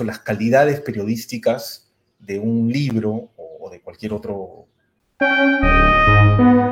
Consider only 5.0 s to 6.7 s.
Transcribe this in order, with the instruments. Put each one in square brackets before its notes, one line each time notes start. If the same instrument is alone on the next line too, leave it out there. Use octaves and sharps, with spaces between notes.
[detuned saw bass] C#4 [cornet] G5
[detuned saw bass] D1 [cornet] D#5
[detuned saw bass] G#2
B3